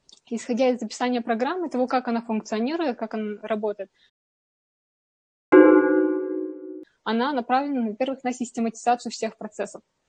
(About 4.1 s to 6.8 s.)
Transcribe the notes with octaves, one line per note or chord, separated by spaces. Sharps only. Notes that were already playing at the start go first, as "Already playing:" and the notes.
D4 D#4 F#4 G#4 B4 C5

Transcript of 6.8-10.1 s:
она направлена, во-первых, на систематизацию всех процессов.